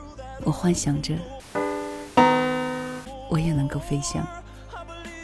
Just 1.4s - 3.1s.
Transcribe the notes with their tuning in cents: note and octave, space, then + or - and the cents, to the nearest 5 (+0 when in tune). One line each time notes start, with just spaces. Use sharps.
D4 +0 G#4 -45 B4 +5
D#3 +0 B3 +45 A#5 +0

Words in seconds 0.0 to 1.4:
我幻想着